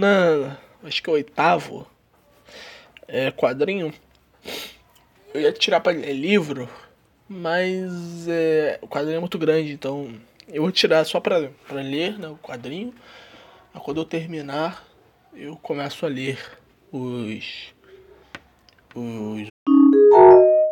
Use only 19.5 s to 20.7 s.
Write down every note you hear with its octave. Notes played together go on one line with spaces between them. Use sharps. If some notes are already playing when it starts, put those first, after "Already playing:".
C#4 D#4
G#4
F#4 A#4 E5 G5 A5 A#5
D#5